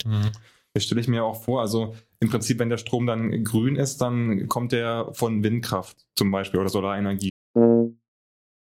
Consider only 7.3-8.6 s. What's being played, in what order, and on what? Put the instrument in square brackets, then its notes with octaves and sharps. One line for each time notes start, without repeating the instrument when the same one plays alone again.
[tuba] A#2